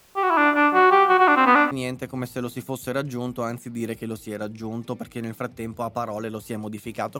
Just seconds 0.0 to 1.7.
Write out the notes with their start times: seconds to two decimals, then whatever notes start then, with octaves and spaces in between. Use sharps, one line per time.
0.16 G4
0.23 F#4
0.30 E4
0.37 D4
0.55 D4
0.74 F#4
0.91 G4
1.09 F#4
1.19 F#4
1.28 D4
1.36 C4
1.46 B3
1.55 D4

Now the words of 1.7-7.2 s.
niente come se lo si fosse raggiunto, anzi dire che lo si è raggiunto perché nel frattempo a parole lo si è modificato.